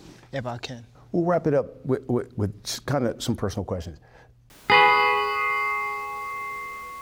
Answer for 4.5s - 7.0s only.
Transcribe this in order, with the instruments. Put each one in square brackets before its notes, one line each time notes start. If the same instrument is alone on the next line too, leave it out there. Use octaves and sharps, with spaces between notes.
[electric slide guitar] G#4 B4 [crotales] C#6 A#6 C7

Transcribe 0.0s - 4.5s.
if I can. We'll wrap it up with, with, with kind of some personal questions.